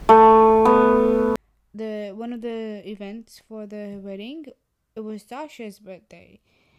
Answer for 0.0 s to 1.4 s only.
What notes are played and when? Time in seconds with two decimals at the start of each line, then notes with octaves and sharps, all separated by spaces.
0.09 A3
0.65 B3